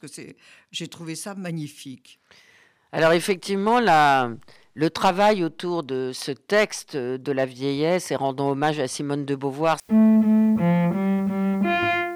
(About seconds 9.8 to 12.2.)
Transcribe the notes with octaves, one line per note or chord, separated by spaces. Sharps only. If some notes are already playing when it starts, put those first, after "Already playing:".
A3
A3
F3
G3
G3
F4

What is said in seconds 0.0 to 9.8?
que j'ai trouvé ça magnifique. Alors effectivement, la, le travail autour de ce texte de la vieillesse et rendant hommage à Simone de Beauvoir,